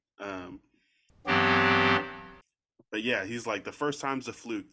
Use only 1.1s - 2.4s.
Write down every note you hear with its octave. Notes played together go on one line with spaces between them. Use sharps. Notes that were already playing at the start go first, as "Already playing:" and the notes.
G2 E3 F#3 B3 C4 G4